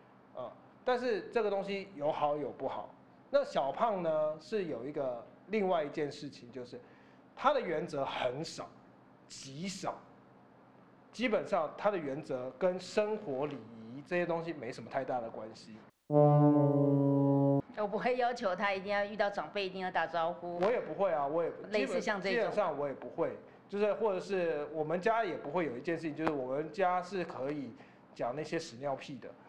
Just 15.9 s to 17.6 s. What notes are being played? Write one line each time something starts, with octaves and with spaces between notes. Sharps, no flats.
D3
C#3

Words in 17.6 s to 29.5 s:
我不会要求他一定要遇到长辈一定要打招呼。我也不会啊，我也类似像这种，基本上我也不会，就是或者是我们家也不会有一件事情，就是我们家是可以。讲那些屎尿屁的，